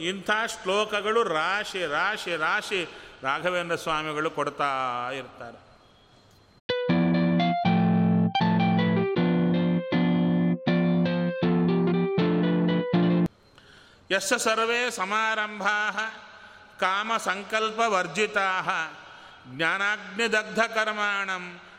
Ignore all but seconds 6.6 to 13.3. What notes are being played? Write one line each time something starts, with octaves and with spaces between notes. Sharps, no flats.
B4
F3 B3 E4 D5
D5
F5
A2 F3 A3 G5
G5
A2 F3 A3 A5
G5
B4
G4
F3 B3 D4 F4 B4
C5
F3 B3 D4 F4
F3 B3 F4 D5
C5
F3 B3 F4 A4
G4
F4
G4
F3 A3 D4 F4 A4
B4
B4
F3 A3 D4 F4 C5
D5
C5